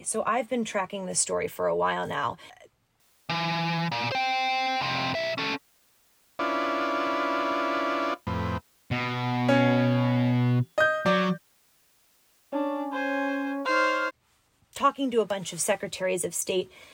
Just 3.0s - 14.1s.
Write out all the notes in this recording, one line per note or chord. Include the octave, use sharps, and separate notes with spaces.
E3
A#2
C5 G5
F2 C3
B1 E5
C#4 A4
C#4 D4 E4 F4 B4 D5
F2 A2 C4 B4
B2
C#4
D#5 G6
F#3 D5
C#4 D4
C5 G#5
D#4 C5 C#5 F6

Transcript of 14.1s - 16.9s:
talking to a bunch of secretaries of state